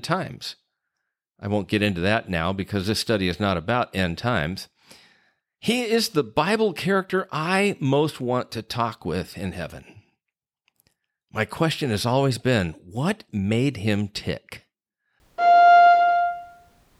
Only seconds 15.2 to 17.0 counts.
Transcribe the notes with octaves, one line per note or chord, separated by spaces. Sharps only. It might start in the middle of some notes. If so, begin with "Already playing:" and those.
F5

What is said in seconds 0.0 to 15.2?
times. I won't get into that now because this study is not about end times. He is the Bible character I most want to talk with in heaven. My question has always been what made him tick?